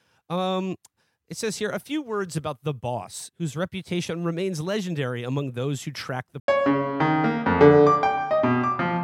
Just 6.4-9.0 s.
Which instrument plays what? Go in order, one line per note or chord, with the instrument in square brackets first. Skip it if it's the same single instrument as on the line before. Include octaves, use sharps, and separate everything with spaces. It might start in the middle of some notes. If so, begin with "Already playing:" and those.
[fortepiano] C#5
C#3
D#3
A#3
F2
D3
D6
G5
D#5
B2
D6
F3